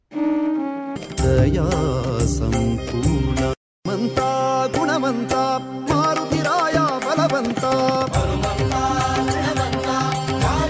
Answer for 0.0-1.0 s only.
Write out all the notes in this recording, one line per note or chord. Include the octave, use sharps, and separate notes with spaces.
D4 D#4
C#4